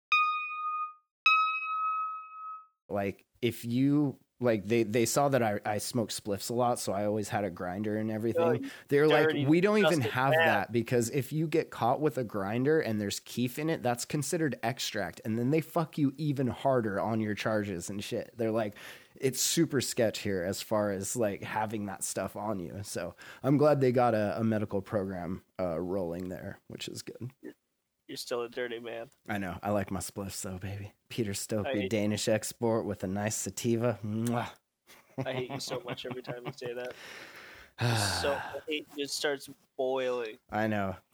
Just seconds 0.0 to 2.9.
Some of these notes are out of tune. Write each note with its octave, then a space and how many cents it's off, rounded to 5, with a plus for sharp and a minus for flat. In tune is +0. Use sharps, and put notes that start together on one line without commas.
D#6 -10
D#6 +45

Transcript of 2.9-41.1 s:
Like if you like they they saw that I I smoke spliffs a lot, so I always had a grinder and everything. Oh, They're like, we don't even have man." that because if you get caught with a grinder and there's keef in it, that's considered extract, and then they fuck you even harder on your charges and shit. They're like, it's super sketch here as far as like having that stuff on you. So I'm glad they got a, a medical program uh, rolling there, which is good. You're still a dirty man. I know. I like my spliffs though, baby. Peter I Stokkebye hate- Danish export with a nice sativa. Mwah. I hate you so much every time you say that. so the hate just starts boiling. I know.